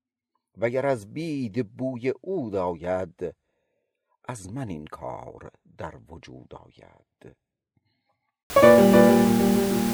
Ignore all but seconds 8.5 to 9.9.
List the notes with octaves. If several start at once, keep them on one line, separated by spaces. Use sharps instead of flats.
C#5
A#2 B4 D5
G3
A#2 B4 D5
G3
A#2
G3
G3
A#2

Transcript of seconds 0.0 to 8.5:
وگر از بید بوی عود آید از من این کار در وجود آید.